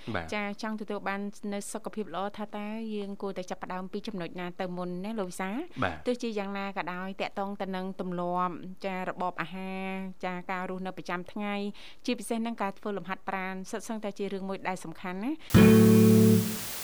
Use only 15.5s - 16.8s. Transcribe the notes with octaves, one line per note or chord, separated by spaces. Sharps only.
A2 F#3 A3